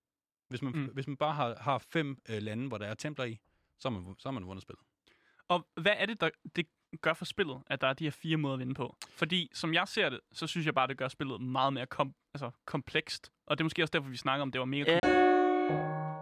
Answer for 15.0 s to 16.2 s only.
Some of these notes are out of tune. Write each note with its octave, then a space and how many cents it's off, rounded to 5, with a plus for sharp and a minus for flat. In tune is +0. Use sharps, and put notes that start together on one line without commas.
D4 +45 F#4 -30 C#5 +0
D#3 -5 C#5 +0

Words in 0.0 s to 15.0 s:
Hvis man, Mm. mm. hvis man bare har, har fem øh, lande, hvor der er templer i, så har man, så har man vundet spillet. Og hvad er det, der det gør for spillet, at der er de her fire måder at vinde på? Fordi som jeg ser det, så synes jeg bare, det gør spillet meget mere kom, altså, komplekst. Og det er måske også derfor, vi snakker om, det var mega Ja.